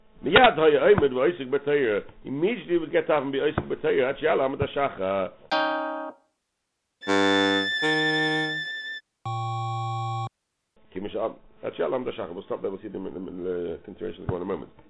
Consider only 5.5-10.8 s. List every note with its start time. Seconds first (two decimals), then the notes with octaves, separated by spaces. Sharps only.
5.52 C#4 D#4 G5
7.08 G2 A6
7.83 D#3
9.25 A#2 G5 C#6